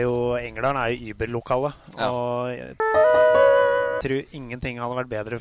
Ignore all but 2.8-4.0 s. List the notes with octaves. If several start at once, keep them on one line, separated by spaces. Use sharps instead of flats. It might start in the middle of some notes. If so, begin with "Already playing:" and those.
Already playing: A4
D#5
B4
D#5
C#5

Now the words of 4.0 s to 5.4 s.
tror ingenting hadde vært bedre